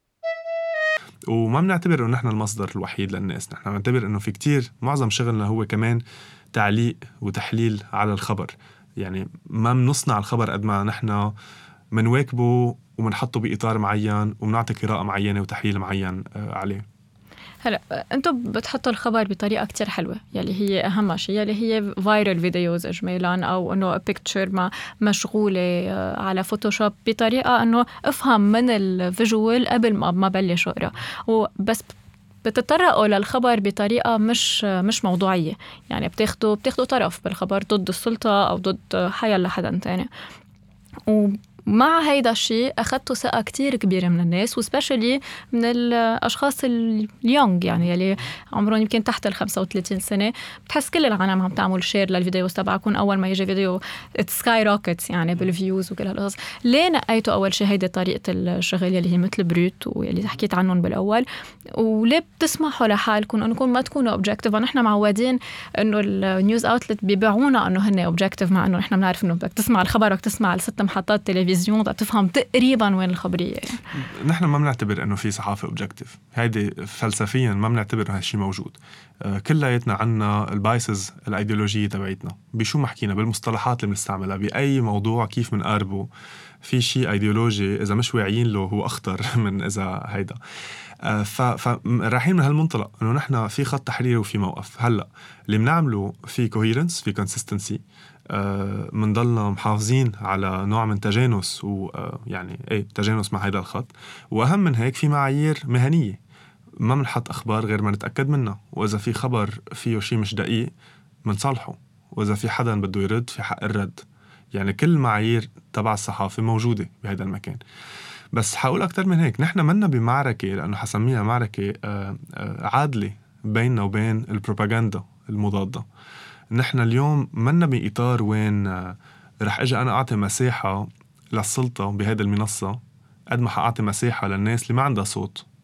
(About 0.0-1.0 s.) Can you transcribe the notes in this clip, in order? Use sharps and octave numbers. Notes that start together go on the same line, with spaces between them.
E5
E5
D#5